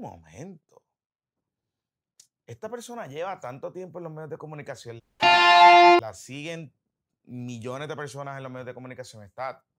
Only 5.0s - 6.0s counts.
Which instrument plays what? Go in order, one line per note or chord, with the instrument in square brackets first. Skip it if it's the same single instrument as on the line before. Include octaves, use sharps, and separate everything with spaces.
[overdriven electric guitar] F4 [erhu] A5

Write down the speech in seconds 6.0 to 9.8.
la siguen millones de personas en los medios de comunicación, está